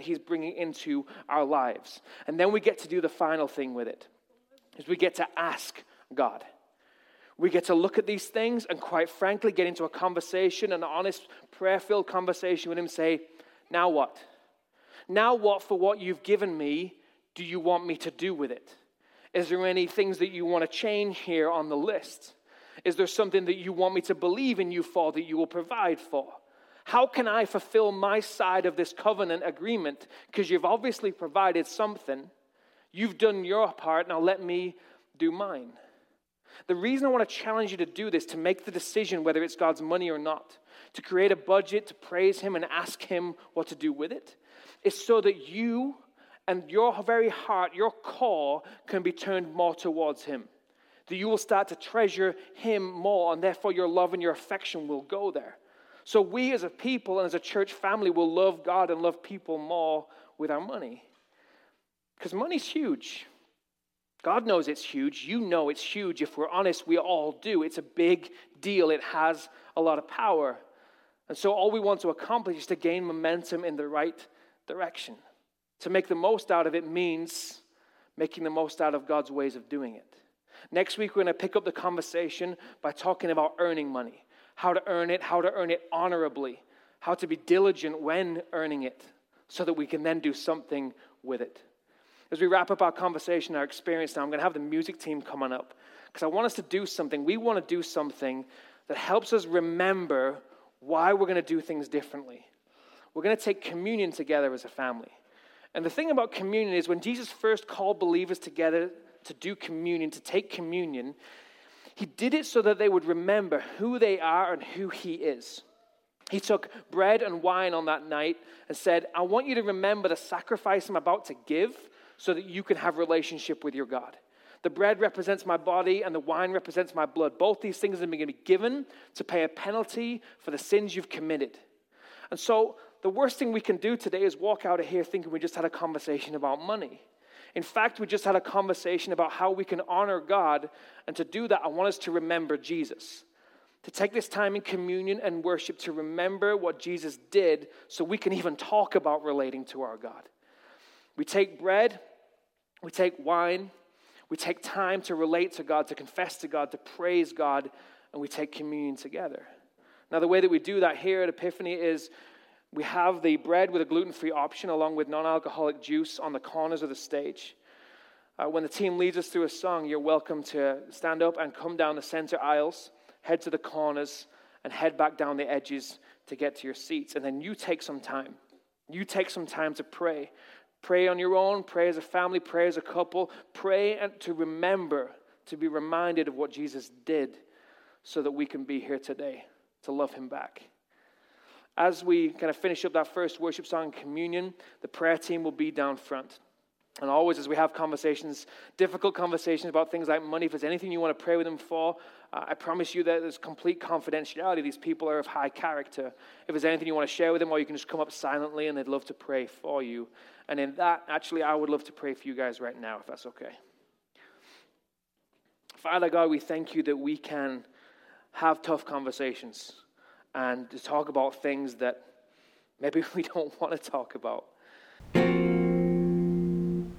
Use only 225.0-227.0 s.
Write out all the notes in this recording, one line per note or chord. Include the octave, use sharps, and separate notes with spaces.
F3 A#3 C4 F#4